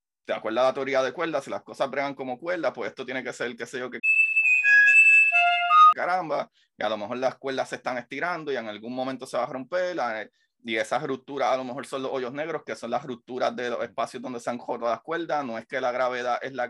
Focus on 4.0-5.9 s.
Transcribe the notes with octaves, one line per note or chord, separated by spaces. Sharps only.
E7
D#7
G#6
E7
F5
D#6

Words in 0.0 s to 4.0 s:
¿Te acuerdas la teoría de cuerdas? Si las cosas bregan como cuerdas, pues esto tiene que ser qué sé yo qué